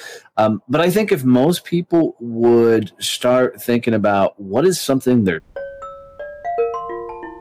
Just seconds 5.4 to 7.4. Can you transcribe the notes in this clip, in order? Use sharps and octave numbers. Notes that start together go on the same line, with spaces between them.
C#5
E6
D5
F5
A#4
C6
F4
A5
E4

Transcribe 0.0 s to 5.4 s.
Um, but I think if most people would start thinking about what is something they're